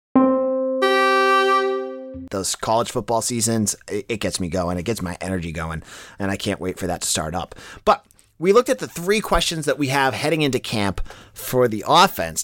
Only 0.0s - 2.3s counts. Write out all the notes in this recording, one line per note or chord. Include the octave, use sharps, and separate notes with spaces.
C4 C5
G4